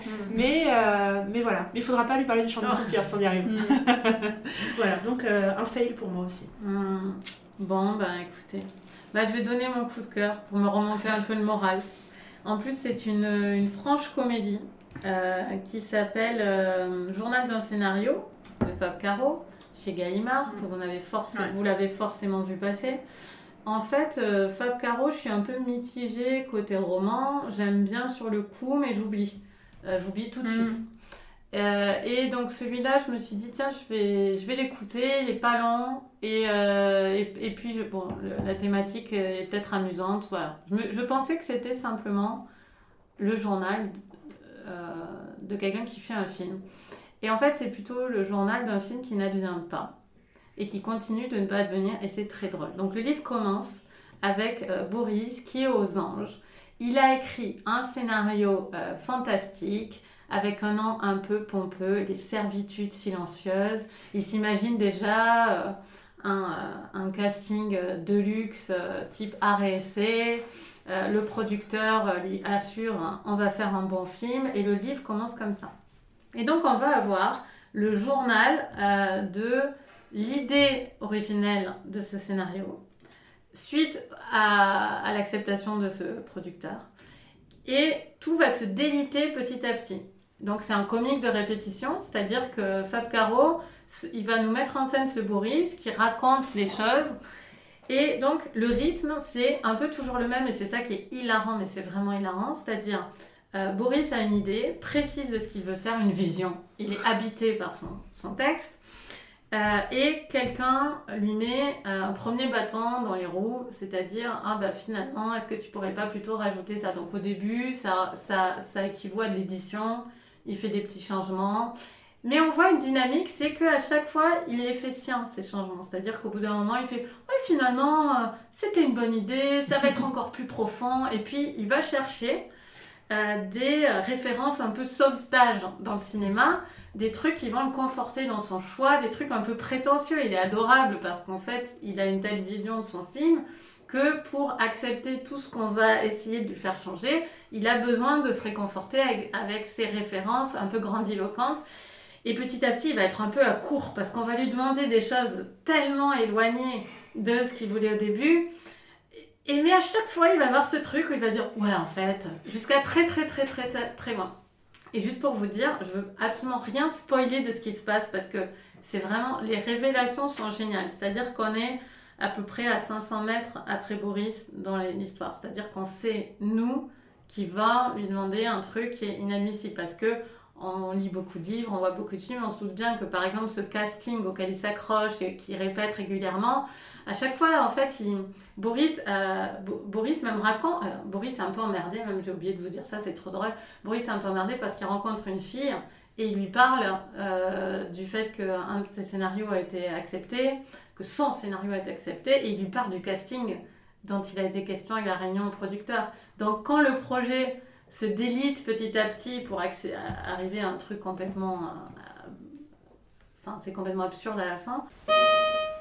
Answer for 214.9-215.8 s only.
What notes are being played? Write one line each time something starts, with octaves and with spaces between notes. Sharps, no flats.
D#5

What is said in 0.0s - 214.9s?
Mm. Mais, euh, mais voilà, il faudra pas lui parler du chant Oh. soupirs si on y arrive. Mm. Voilà, donc euh, un fail pour moi aussi. Hmm. Bon, bah écoutez, bah, je vais donner mon coup de cœur pour me remonter un peu le moral. En plus, c'est une, une franche comédie euh, qui s'appelle euh, Journal d'un scénario de Fab Caro chez Gallimard. Vous, en avez forcé- Ouais. vous l'avez forcément vu passer. En fait, euh, Fab Caro, je suis un peu mitigée côté roman. J'aime bien sur le coup, mais j'oublie. J'oublie tout de Mm. suite. Et donc celui-là, je me suis dit, tiens, je vais, je vais l'écouter, il est pas lent. Et, et, et puis, je, bon, le- la thématique est peut-être amusante. Voilà. Je, me- je pensais que c'était simplement le journal de quelqu'un qui fait un film. Et en fait, c'est plutôt le journal d'un film qui n'advient pas et qui continue de ne pas advenir. Et c'est très drôle. Donc le livre commence avec euh, Boris qui est aux anges. Il a écrit un scénario euh, fantastique avec un nom un peu pompeux, les servitudes silencieuses. Il s'imagine déjà euh, un, euh, un, casting de luxe type R&C. le producteur lui assure hein, on va faire un bon film et le livre commence comme ça. Et donc on va avoir le journal de l'idée originelle de ce scénario suite à, à l'acceptation de ce producteur. Et tout va se déliter petit à petit. Donc c'est un comique de répétition, c'est-à-dire que Fab Caro, il va nous mettre en scène ce Boris qui raconte les choses. Et donc le rythme, c'est un peu toujours le même et c'est ça qui est hilarant, mais c'est vraiment hilarant. C'est-à-dire, euh, Boris a une idée précise de ce qu'il veut faire, une vision. Il est habité par son, texte. Euh, et quelqu'un lui met euh, un premier bâton dans les roues, c'est-à-dire, ah bah finalement, est-ce que tu pourrais pas plutôt rajouter ça? Donc au début, ça, ça, ça équivaut à de l'édition, il fait des petits changements. Mais on voit une dynamique, c'est qu'à chaque fois, il les fait sien, ces changements. C'est-à-dire qu'au bout d'un moment, il fait Ouais, finalement, euh, c'était une bonne idée, ça va être encore plus profond. Et puis, il va chercher euh, des références un peu sauvetage dans le cinéma, des trucs qui vont le conforter dans son choix, des trucs un peu prétentieux. Il est adorable parce qu'en fait, il a une telle vision de son film que pour accepter tout ce qu'on va essayer de lui faire changer, il a besoin de se réconforter avec, ses références un peu grandiloquentes. Et petit à petit, il va être un peu à court parce qu'on va lui demander des choses tellement éloignées de ce qu'il voulait au début et mais à chaque fois, il va avoir ce truc où il va dire ouais en fait, jusqu'à très très très très très très loin. Et juste pour vous dire, je veux absolument rien spoiler de ce qui se passe parce que c'est vraiment les révélations sont géniales. C'est-à-dire qu'on est à peu près à 500 mètres après Boris dans l'histoire. C'est-à-dire qu'on sait nous qui va lui demander un truc qui est inadmissible parce que on lit beaucoup de livres, on voit beaucoup de films, on se doute bien que par exemple ce casting auquel il s'accroche et qu'il répète régulièrement, à chaque fois en fait, Boris, euh, Boris même raconte, euh, Boris est un peu emmerdé, même j'ai oublié de vous dire ça, c'est trop drôle, Boris est un peu emmerdé parce qu'il rencontre une fille et il lui parle euh, du fait qu'un de ses scénarios a été accepté, que son scénario a été accepté et il lui parle du casting dont il a été question à la réunion producteur. Donc quand le projet se délite petit à petit pour arriver à un truc complètement. Euh, enfin, c'est complètement absurde à la fin.